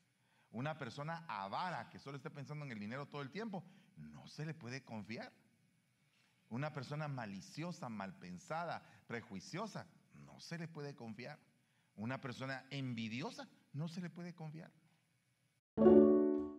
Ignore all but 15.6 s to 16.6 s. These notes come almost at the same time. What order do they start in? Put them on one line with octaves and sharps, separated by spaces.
A3 C#5 F#4 D4